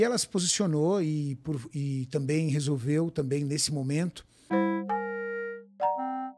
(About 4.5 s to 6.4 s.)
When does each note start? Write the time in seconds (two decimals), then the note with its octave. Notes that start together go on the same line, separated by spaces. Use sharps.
4.51 G3 E4 C5
4.89 A#4 G#5
5.80 D5 F#5 A#5
5.97 C4